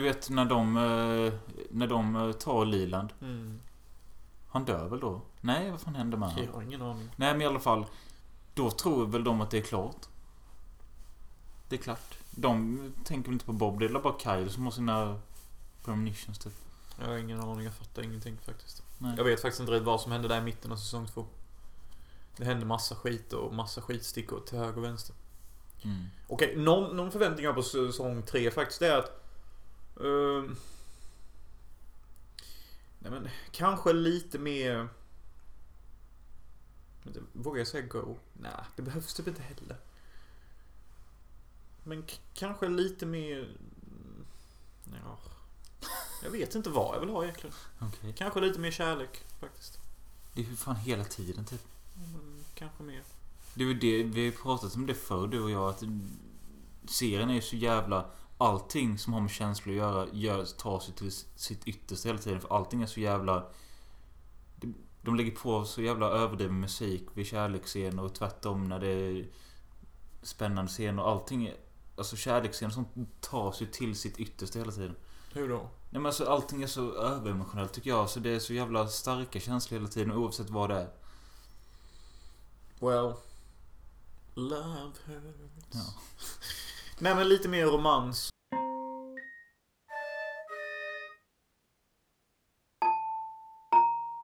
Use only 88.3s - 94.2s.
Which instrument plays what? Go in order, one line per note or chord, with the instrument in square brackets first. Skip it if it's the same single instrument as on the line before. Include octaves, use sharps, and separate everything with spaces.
[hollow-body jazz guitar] C4 [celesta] A#5
[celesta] A#6
[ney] D5 [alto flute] D#5 [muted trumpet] A5
[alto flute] G#4 [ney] D5 [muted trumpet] D#5
[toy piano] A5
A#5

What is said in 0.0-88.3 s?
vet när de, eh, när de eh, tar Liland. Mm. Han dör väl då? Nej, vad fan händer med Jag honom? har ingen aning. Nej men i alla fall. Då tror väl de att det är klart. Det är klart. De tänker väl inte på Bob. Det är bara Kyle som har sina premonitions typ. Jag har ingen aning, jag fattar ingenting faktiskt. Nej. Jag vet faktiskt inte riktigt vad som hände där i mitten av säsong två. Det hände massa skit och massa skitstickor till höger och vänster. Mm. Okej, någon, någon förväntning jag har på säsong tre faktiskt är att... ehm, nej men, kanske lite mer... Vågar jag säga go? Nej, det behövs typ inte heller. Men kanske lite mer... Ja, jag vet inte vad jag vill ha egentligen. Okej. Kanske lite mer kärlek faktiskt. Det är ju fan hela tiden typ. Mm, kanske mer. Det är det, vi har ju pratat om det förr du och jag att serien är så jävla... Allting som har med känslor att göra gör, tar sig till sitt yttersta hela tiden för allting är så jävla... de- lägger på så jävla överdriven musik vid kärleksscener och tvärtom när det är spännande scener och allting är... Alltså kärleksscener som tar sig till sitt yttersta hela tiden. Hur då? Nej men alltså allting är så överemotionellt tycker jag. Så det är så jävla starka känslor hela tiden oavsett vad det är. Well. Love hurts. Ja. Nej men lite mer romans